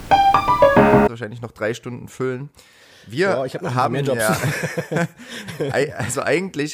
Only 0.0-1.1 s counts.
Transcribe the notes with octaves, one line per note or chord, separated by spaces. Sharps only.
G5
D6
B5
C#5
C#2
C#2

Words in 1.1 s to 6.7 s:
wahrscheinlich noch drei Stunden füllen. Wir Ja, ich hab noch haben mehr Jobs. ja, also eigentlich